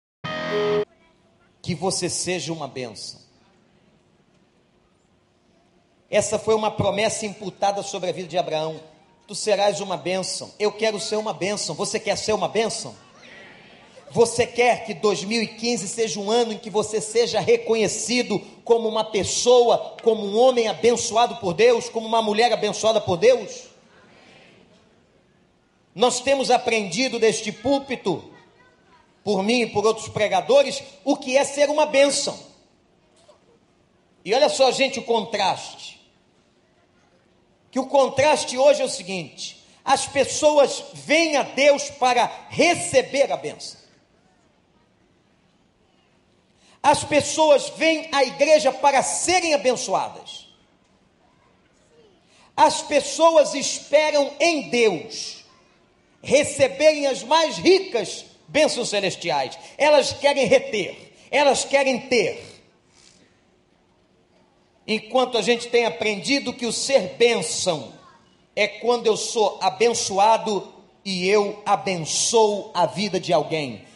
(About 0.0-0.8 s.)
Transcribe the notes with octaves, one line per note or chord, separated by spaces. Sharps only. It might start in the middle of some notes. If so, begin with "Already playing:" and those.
E2 D#5
G#4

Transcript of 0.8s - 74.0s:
Que você seja uma bênção. Essa foi uma promessa imputada sobre a vida de Abraão. Tu serás uma bênção. Eu quero ser uma bênção. Você quer ser uma bênção? Você quer que 2015 seja um ano em que você seja reconhecido como uma pessoa, como um homem abençoado por Deus, como uma mulher abençoada por Deus? Nós temos aprendido deste púlpito por mim e por outros pregadores, o que é ser uma bênção. E olha só, gente, o contraste. Que o contraste hoje é o seguinte: as pessoas vêm a Deus para receber a bênção. As pessoas vêm à igreja para serem abençoadas. As pessoas esperam em Deus receberem as mais ricas bênçãos celestiais. Elas querem reter, elas querem ter. Enquanto a gente tem aprendido que o ser bênção é quando eu sou abençoado e eu abençoo a vida de alguém.